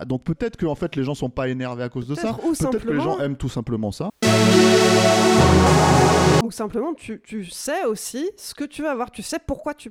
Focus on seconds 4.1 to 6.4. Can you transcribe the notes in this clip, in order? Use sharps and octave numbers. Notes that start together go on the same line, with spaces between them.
A2 F#3 A3 E5
F#4
F#4
E2 C3 D#3 F#3
G#4
F#4